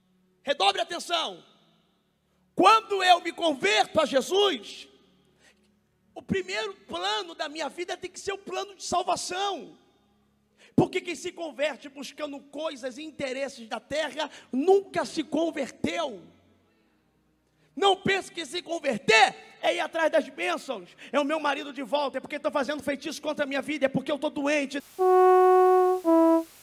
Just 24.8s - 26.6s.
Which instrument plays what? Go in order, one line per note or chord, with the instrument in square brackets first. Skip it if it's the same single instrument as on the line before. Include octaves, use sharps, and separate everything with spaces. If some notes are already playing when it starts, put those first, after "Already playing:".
[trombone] F#4
E4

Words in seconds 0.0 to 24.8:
redobre atenção. Quando eu me converto a Jesus, o primeiro plano da minha vida tem que ser o plano de salvação. Porque quem se converte buscando coisas e interesses da terra nunca se converteu. Não pense que se converter é ir atrás das bênçãos, é o meu marido de volta, é porque estou fazendo feitiço contra a minha vida, é porque eu estou doente.